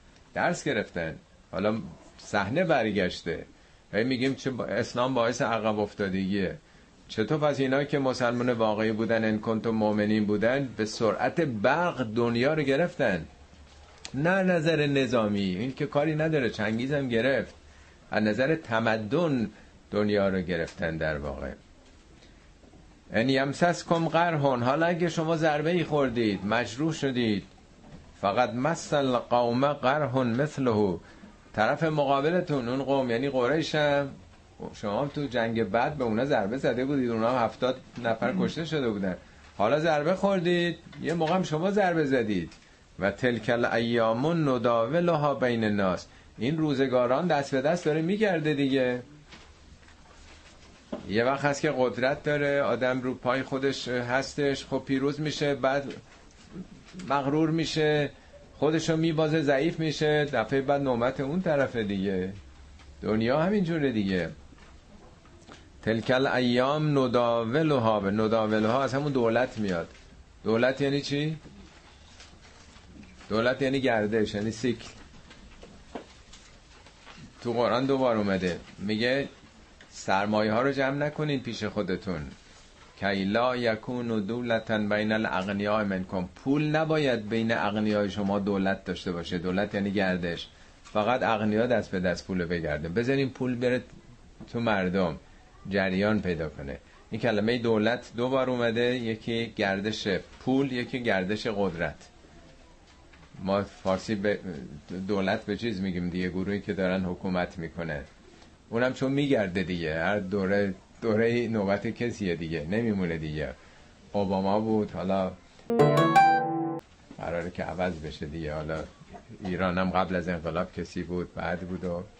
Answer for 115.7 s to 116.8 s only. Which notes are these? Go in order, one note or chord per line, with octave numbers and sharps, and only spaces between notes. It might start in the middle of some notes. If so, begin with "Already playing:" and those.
Already playing: A#3
D3 E5
E3 C#5
G5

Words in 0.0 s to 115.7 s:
درس گرفتن. حالا صحنه برگشته. هی میگیم چه اسلام باعث عقب افتادگیه. چطور پس اینا که مسلمان واقعی بودن ان کنتم مؤمنین بودن به سرعت برق دنیا رو گرفتن؟ نه نظر نظامی. این که کاری نداره چنگیزم گرفت. از نظر تمدن دنیا رو گرفتن در واقع. ان یمسسکم قرهون حالا اگه شما ضربه ای خوردید مجروح شدید فقط مثل قوم قرهون مثله. طرف مقابلتون اون قوم یعنی قریش هم. شما تو جنگ بعد به اونا ضربه زده بودید اونا هم هفتاد نفر کشته شده بودن. حالا ضربه خوردید یه موقع هم شما ضربه زدید. و تلکل ایامون نداولها بین الناس. این روزگاران دست به دست داره میگرده دیگه. یه وقت هست که قدرت داره آدم رو پای خودش هستش خب پیروز میشه بعد مغرور میشه. خودشو میبازه ضعیف میشه. دفعه بعد نومت اون طرف دیگه. دنیا همینجوره دیگه. تلکل ایام نداولها به نداولها از همون دولت میاد. دولت یعنی چی؟ دولت یعنی گردش یعنی سیکل. تو قرآن دوبار اومده. میگه سرمایه ها رو جمع نکنین پیش خودتون. کیلا یکون و دولتن بین الاغنیاء منکم. پول نباید بین اغنیای شما دولت داشته باشه. دولت یعنی گردش. فقط اغنیا دست به دست پول بگرده. بذارین پول بره تو مردم. جریان پیدا کنه. این کلمه دولت دو بار اومده. یکی گردش پول یکی گردش قدرت. ما فارسی به دولت به چیز میگیم دیگه. گروهی که دارن حکومت می‌کنه. اونم چون میگرده دیگه. هر دوره دوره نوبت کسیه دیگه نمیمونه دیگه. اوباما بود حالا